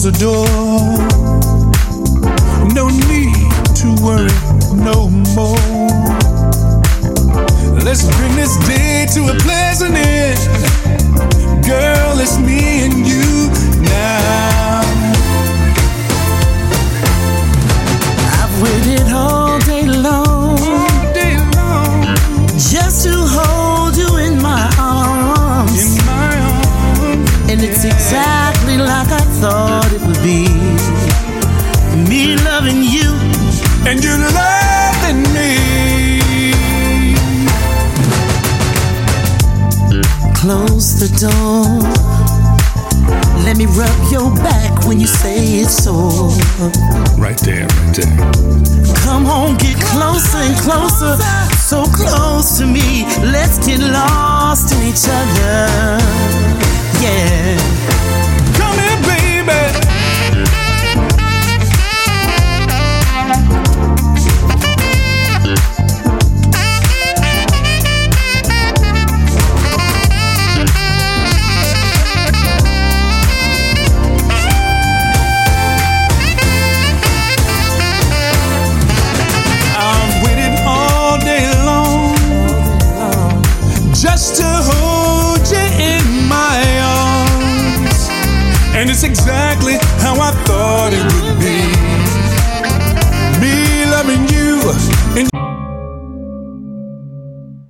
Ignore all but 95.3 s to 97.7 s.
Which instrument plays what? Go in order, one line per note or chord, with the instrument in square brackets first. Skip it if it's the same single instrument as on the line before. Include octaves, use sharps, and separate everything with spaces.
[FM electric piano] D2 C#3 G#3 C4 C#5 D6